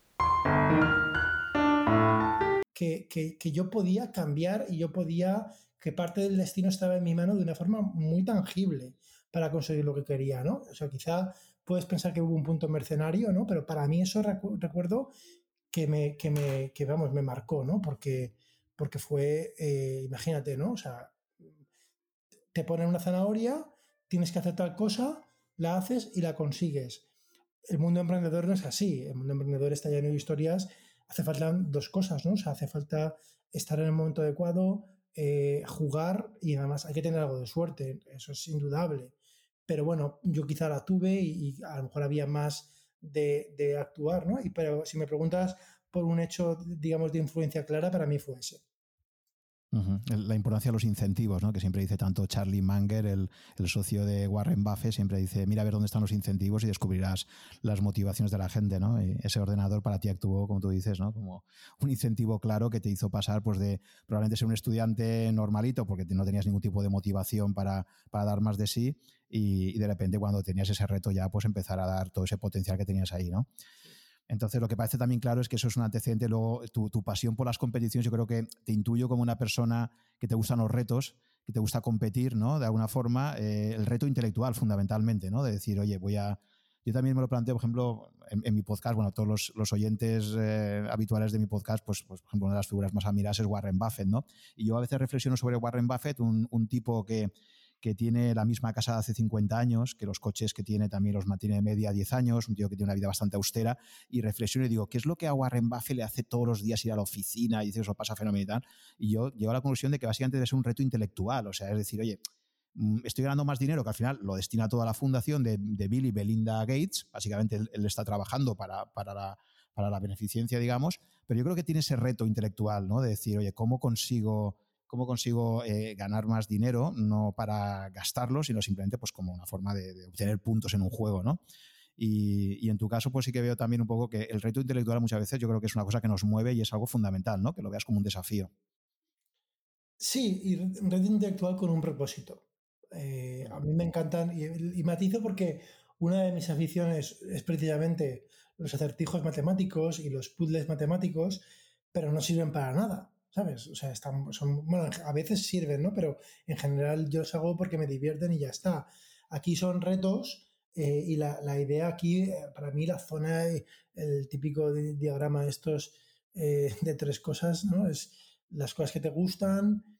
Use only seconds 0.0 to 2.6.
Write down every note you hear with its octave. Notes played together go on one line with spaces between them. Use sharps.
C6
G1
D#3
F6
F#6
D4
A2
A5
G4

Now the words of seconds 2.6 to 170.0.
que, yo podía cambiar y yo podía, que parte del destino estaba en mi mano de una forma muy tangible para conseguir lo que quería, ¿no? O sea, quizá puedes pensar que hubo un punto mercenario, ¿no? Pero para mí eso recuerdo que me, que me, que vamos, me marcó, ¿no? Porque, porque fue, eh, imagínate, ¿no? O sea, te ponen una zanahoria, tienes que hacer tal cosa, la haces y la consigues. El mundo emprendedor no es así. El mundo emprendedor está lleno de historias hace falta dos cosas, ¿no? O sea, hace falta estar en el momento adecuado, eh, jugar y además hay que tener algo de suerte, eso es indudable. Pero bueno, yo quizá la tuve y, a lo mejor había más de, de, actuar, ¿no? Y pero si me preguntas por un hecho, digamos, de influencia clara, para mí fue ese. La importancia de los incentivos, ¿no? que siempre dice tanto Charlie Munger, el, socio de Warren Buffett, siempre dice, mira a ver dónde están los incentivos y descubrirás las motivaciones de la gente. ¿no? ese ordenador para ti actuó, como tú dices, ¿no? como un incentivo claro que te hizo pasar pues, de probablemente ser un estudiante normalito, porque no tenías ningún tipo de motivación para, para dar más de sí, y, y, de repente cuando tenías ese reto ya, pues empezar a dar todo ese potencial que tenías ahí. ¿no? Entonces, lo que parece también claro es que eso es un antecedente. Luego, tu, pasión por las competiciones, yo creo que te intuyo como una persona que te gustan los retos, que te gusta competir, ¿no? De alguna forma, eh, el reto intelectual, fundamentalmente, ¿no? De decir, oye, voy a. Yo también me lo planteo, por ejemplo, en, mi podcast, bueno, todos los, oyentes eh, habituales de mi podcast, pues, pues, por ejemplo, una de las figuras más admiradas es Warren Buffett, ¿no? Y yo a veces reflexiono sobre Warren Buffett, un tipo que que tiene la misma casa de hace 50 años, que los coches que tiene también los mantiene de media 10 años, un tío que tiene una vida bastante austera, y reflexiono y digo, ¿qué es lo que a Warren Buffett le hace todos los días ir a la oficina y dice eso pasa fenomenal y yo llego a la conclusión de que básicamente debe ser un reto intelectual, o sea, es decir, oye, mm, estoy ganando más dinero que al final lo destina toda la fundación de, Bill y Belinda Gates, básicamente él, él está trabajando para, para la para la beneficencia, digamos, pero yo creo que tiene ese reto intelectual, ¿no? De decir, oye, ¿cómo consigo cómo consigo eh, ganar más dinero, no para gastarlo, sino simplemente pues como una forma de, obtener puntos en un juego, ¿no? Y, en tu caso, pues sí que veo también un poco que el reto intelectual muchas veces yo creo que es una cosa que nos mueve y es algo fundamental, ¿no? Que lo veas como un desafío. Sí, y reto intelectual con un propósito. Eh, a mí me encantan, y, y, matizo porque una de mis aficiones es precisamente los acertijos matemáticos y los puzzles matemáticos, pero no sirven para nada. ¿Sabes? O sea, están, son, bueno, a veces sirven, ¿no? Pero en general yo los hago porque me divierten y ya está. Aquí son retos eh, y la, la, idea aquí, eh, para mí, la zona, el típico diagrama de estos eh, de tres cosas, ¿no? Es las cosas que te gustan,